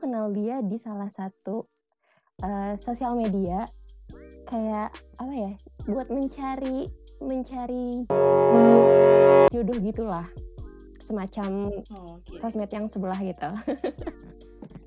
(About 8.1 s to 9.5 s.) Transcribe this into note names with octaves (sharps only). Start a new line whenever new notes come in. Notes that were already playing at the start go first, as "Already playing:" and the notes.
Already playing: F#2 C#3
A#3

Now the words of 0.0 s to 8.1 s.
kenal dia di salah satu uh, sosial media kayak apa ya? Buat mencari mencari